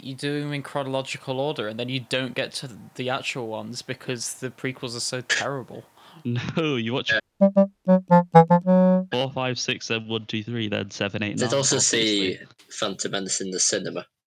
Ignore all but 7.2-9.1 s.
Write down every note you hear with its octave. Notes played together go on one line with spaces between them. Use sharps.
G3
G3
F#3
F3
E3
F3
F#3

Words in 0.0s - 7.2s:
You do them in chronological order, and then you don't get to the actual ones because the prequels are so terrible. No, you watch Yeah.